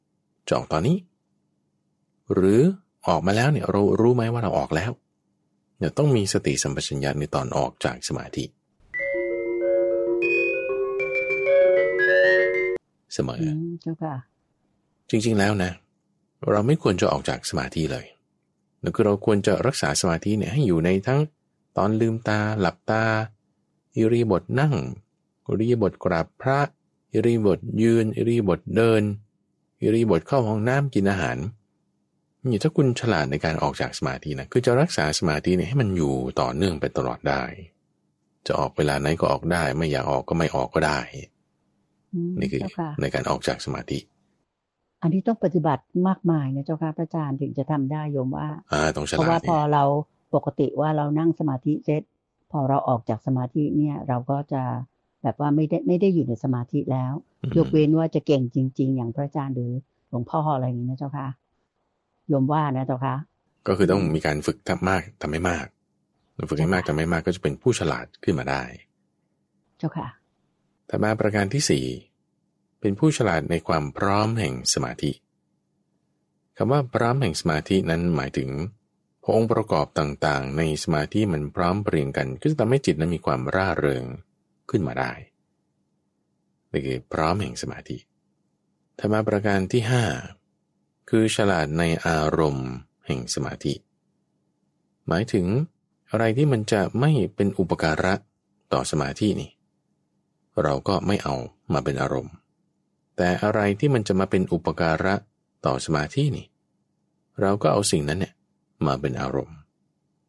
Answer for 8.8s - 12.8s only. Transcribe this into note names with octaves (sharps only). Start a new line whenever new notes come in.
B6
C#5 C7
F4
A#4
F4
C#5
F4
A#4
F4
G4 D#7
C5
C5
G4
G4
C5 D7
C5 D7
G4 D7
C#5 C#7
F#4
A#4 B6
F#4
G#6
C#5 A6
F#4 A#6
A#4 C7
F#4 C7